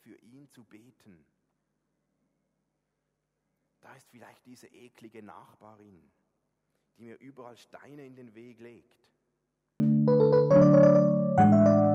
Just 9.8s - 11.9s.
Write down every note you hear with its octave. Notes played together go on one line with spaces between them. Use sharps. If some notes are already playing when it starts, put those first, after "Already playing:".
Already playing: D3 A3 D4
B4
A4
B4
D3 F#3 A3 D4 C#5
D5
C#5
D5
D5
A2 E3 G#3 D4 F#5
E5
D5